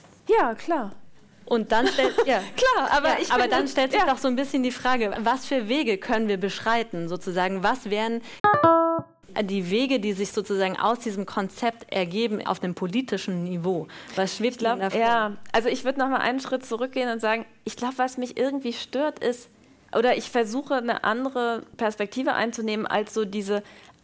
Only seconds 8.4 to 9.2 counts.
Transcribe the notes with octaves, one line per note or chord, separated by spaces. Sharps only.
G#4
D5
E4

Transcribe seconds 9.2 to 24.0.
die Wege, die sich sozusagen aus diesem Konzept ergeben auf dem politischen Niveau? Was schwebt glaub, davor? Ja, also ich würde noch mal einen Schritt zurückgehen und sagen, ich glaube, was mich irgendwie stört, ist, oder ich versuche eine andere Perspektive einzunehmen als so diese